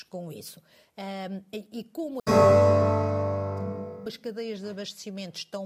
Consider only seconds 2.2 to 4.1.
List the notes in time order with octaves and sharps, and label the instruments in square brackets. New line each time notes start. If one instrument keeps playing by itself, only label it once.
[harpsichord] G2 D3 A3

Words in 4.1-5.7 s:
as cadeias de abastecimento estão